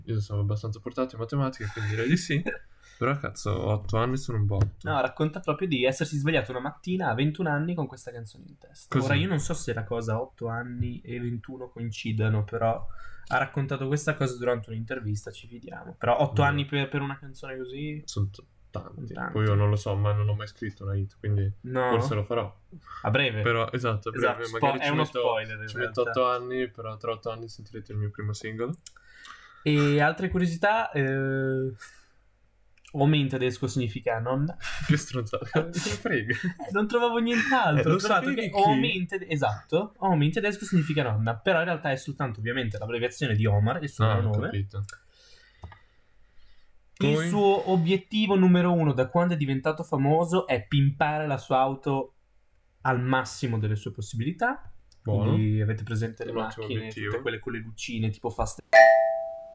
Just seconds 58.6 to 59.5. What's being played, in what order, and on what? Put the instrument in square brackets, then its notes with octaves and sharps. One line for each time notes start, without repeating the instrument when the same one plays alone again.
[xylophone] E5 G5 A6 A#6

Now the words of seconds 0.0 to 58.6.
io sono abbastanza portato in matematica, quindi direi di sì. Però cazzo, 8 anni sono un botto. No, racconta proprio di essersi svegliato una mattina a 21 anni con questa canzone in testa. Così. Ora, io non so se la cosa 8 anni e 21 coincidano, però ha raccontato questa cosa durante un'intervista, ci fidiamo. Però 8 Mm. anni per, per una canzone così... Sono t- tanti. Tanti. Poi io non lo so, ma non ho mai scritto una hit, quindi No, forse lo farò. a breve. Però, esatto, a breve, Esatto, spo- magari è ci uno metto, spoiler, Ci metto realtà. 8 anni, però tra 8 anni sentirete il mio primo single. E altre curiosità... Eh... Omi in tedesco significa nonna. Che stronzata, frega. Eh, Non trovavo nient'altro. Eh, Ho trovato che chi? Omi in tede- esatto, Omi in tedesco significa nonna, però in realtà è soltanto ovviamente l'abbreviazione di Omar, il suo Ah, nome. capito. Poi- Il suo obiettivo numero uno da quando è diventato famoso è pimpare la sua auto al massimo delle sue possibilità. Buono. Quindi avete presente le macchine, obiettivo. tutte quelle con le lucine, tipo Fast